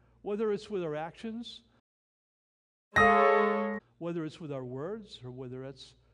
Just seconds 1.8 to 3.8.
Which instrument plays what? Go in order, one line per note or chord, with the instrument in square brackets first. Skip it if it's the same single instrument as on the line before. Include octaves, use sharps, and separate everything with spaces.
[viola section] G#3 A4 C#5 [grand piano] F5 D#6 A#6